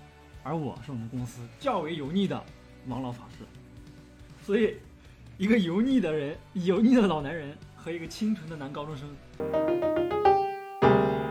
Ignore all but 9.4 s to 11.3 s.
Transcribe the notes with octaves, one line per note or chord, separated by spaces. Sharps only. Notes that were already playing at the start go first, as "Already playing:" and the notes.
Already playing: F2 D#3 G3 A#3
D#4
F4
D#4
F4
G#4
G4
D2 C3 G3 A#3 G#4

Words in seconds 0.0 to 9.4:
而我是我们公司较为油腻的王老法师。所以，一个油腻的人、油腻的老男人和一个清纯的男高中生